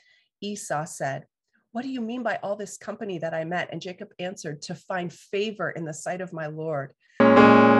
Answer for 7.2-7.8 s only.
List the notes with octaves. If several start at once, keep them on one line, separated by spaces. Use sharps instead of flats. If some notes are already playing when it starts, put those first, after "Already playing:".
Already playing: A#2 G#3 C#4 C#5
A#2 G#3 C#4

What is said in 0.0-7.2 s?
Esau said, what do you mean by all this company that I met? And Jacob answered, To find favor in the sight of my Lord.